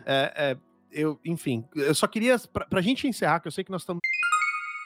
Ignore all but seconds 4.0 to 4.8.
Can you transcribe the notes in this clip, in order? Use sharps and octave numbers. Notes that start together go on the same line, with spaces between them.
C7
D#7
F6
D#6
C#7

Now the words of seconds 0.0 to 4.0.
É, é, eu, enfim, eu só queria, pra, pra gente encerrar, que eu sei que nós estamos